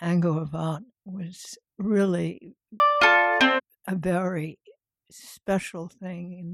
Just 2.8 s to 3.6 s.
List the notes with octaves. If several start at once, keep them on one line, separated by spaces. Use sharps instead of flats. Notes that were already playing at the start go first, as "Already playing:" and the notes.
Already playing: D5
F4 A4
C4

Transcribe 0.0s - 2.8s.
Angkor Wat was really